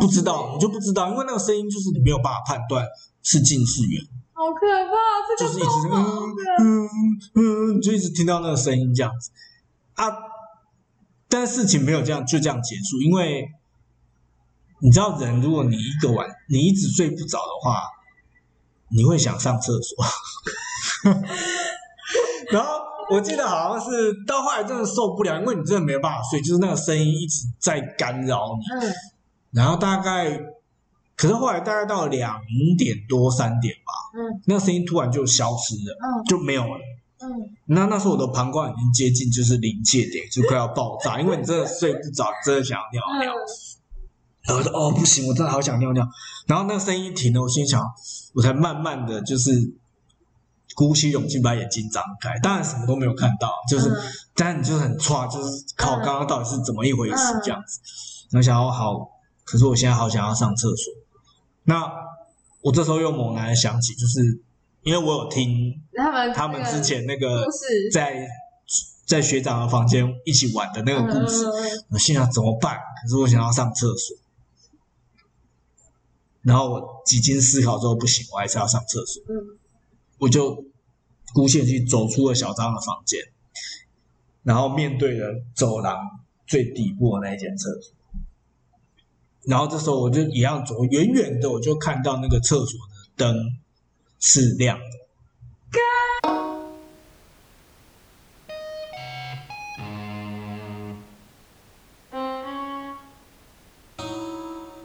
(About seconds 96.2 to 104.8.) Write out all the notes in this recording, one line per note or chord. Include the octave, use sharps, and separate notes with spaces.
D#4 F#4
D#5
C3 F#5
G#5
C2 G#2
C4
C#4
F#3 D#4 E4